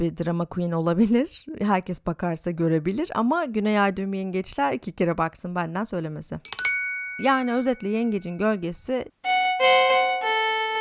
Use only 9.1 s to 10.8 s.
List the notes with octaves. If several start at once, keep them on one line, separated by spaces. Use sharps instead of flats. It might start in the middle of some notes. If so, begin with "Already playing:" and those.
F#5
C5 F#5
F#5
A4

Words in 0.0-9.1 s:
bir drama queen olabilir. Herkes bakarsa görebilir ama Güney Ay düğümü yengeçler iki kere baksın benden söylemesi. Yani özetle yengecin gölgesi